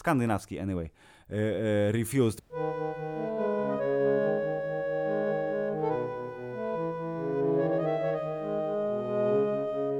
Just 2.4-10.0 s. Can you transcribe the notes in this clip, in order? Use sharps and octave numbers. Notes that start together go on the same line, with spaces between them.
D#3 B4
D#3
D#3
A3
G#3 B4
C#3
D#5
C#3 C#5
G#3
D#3
D#3
D#3
D#3
G#3
D#3
G#3
D#3
A4
B2 B4
B2
B2
A3
E3
E3
C#3
E3
D#3 C#5
C#5
D#3 D#5
E5
D#3 C#5
D#5
D#3
G#3
G#3
B2
G#3
C#3
C#3
C#3